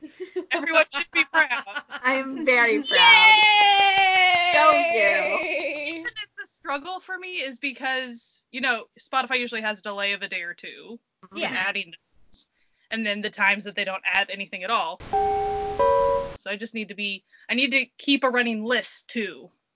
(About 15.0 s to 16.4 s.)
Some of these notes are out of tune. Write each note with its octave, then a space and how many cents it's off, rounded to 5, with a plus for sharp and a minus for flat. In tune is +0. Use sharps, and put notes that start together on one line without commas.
G#4 -10 G5 +0
A#4 +0 C#5 +0 B5 +0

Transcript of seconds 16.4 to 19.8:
So I just need to be I need to keep a running list too.